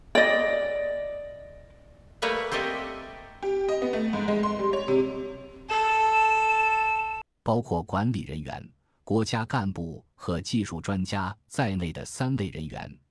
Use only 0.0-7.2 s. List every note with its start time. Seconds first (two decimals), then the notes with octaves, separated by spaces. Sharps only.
0.15 D5 D#5
2.22 G3 A3 A#3 B4 C#5 D5
2.52 C4 G4 A4 D#5 E5
3.43 G4
3.69 D#5
3.82 B3
3.93 A3
4.13 G#2
4.28 G#3
4.43 C6
4.59 G3
4.73 C#5
4.88 C3
5.69 A4 E7